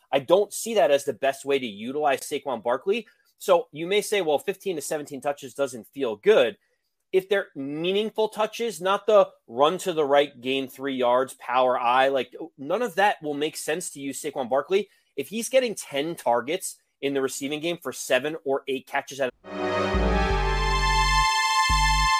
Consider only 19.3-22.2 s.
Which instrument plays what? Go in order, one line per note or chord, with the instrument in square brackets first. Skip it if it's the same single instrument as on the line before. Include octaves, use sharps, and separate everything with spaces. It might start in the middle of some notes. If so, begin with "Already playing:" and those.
[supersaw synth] G2 F#3 D#5
[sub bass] A1 [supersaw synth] G4 A4 G#5
[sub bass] F#1 [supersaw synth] A5 C6
[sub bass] G1